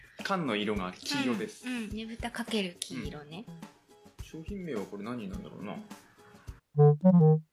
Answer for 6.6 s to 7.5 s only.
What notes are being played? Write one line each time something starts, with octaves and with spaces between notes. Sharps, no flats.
D3
F#3
F3
D#3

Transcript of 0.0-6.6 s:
缶の色が黄色です。うん、ねぶたかける黄色ね。商品名はこれ何なんだろうな